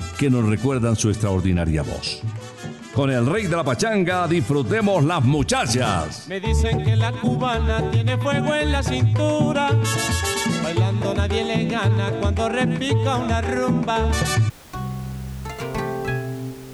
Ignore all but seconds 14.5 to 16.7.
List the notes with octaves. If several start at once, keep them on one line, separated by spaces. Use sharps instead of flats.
C2 F#4
A4 F5
C3 A#3 F5
E3 A3 G4
B2 C4 E5 G#5